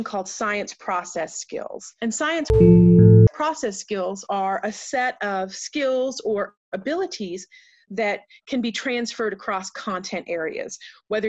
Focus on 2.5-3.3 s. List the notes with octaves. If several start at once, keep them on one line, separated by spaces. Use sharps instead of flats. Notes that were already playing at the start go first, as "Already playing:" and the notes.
Already playing: B1 A2 A4
F3
A2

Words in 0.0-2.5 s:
called science process skills. And science